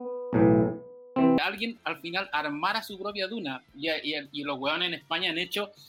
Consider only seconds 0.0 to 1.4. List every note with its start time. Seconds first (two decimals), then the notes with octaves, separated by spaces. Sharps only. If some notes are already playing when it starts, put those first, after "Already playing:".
Already playing: B3
0.33 B1 A2 E3
1.16 C3 E3 C4